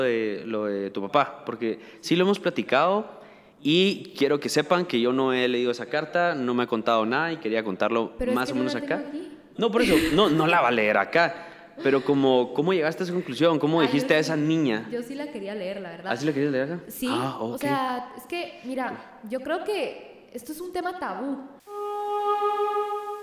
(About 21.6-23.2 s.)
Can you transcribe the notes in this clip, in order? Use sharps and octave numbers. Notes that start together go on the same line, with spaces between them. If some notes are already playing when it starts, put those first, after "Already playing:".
G#4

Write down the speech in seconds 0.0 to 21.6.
de, lo de tu papá, porque sí lo hemos platicado y quiero que sepan que yo no he leído esa carta, no me ha contado nada y quería contarlo Pero es más que o no menos la tengo acá. aquí. No, por eso, no, no la va a leer acá. Pero como, ¿cómo llegaste a esa conclusión? ¿Cómo Ah, dijiste a esa sí- niña? Yo sí la quería leer, la verdad. ¿Así la querías leer acá? Sí, Ah, o ok. sea, es que, mira, yo creo que esto es un tema tabú